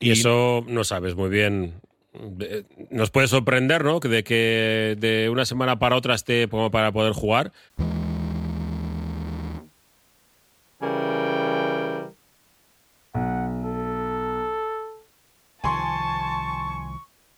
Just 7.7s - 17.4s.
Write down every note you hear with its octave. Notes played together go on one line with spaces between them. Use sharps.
D#2 E3 G3 G#3
C#3 E3 G3 A#4 G5
B1 F#5
A4
C2 D#3 F3 G#5 A5 C6 C#6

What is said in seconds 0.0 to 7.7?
Y eso no sabes muy bien. Eh, Nos puede sorprender, ¿no? Que De que de una semana para otra esté como para poder jugar,